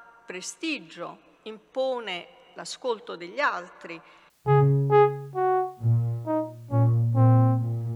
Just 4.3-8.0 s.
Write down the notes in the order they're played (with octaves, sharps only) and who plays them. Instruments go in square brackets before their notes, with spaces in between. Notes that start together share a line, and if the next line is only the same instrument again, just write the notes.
[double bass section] C#3 [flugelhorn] G#4
[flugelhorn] G#4
F#4
[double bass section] A#2
[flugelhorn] D#4
[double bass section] A#2 [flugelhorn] C#4
[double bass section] A#2 [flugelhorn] C4
[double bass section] A#2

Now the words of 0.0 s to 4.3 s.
prestigio, impone l'ascolto degli altri,